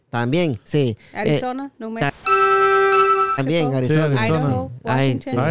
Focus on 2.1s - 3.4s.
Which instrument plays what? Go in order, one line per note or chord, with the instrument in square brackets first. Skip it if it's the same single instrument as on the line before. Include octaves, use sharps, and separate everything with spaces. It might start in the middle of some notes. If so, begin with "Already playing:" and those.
[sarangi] G4 [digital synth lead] E6
[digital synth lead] E6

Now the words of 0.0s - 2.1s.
También, sí. Eh, Arizona, New Mexico.